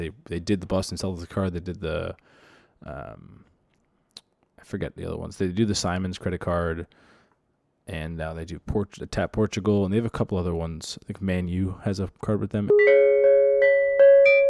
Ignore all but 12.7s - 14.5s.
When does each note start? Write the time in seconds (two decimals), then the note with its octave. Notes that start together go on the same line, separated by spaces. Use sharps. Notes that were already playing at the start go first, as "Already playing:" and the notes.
Already playing: G#4
12.79 B6
12.87 C#5 C#7
13.24 C#5
13.62 C#5 B6
14.00 C#5
14.26 D7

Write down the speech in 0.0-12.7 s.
They they did the Boston Celtics card. They did the, um, I forget the other ones. They do the Simon's credit card, and now they do Port Tap Portugal, and they have a couple other ones. I think Man U has a card with them.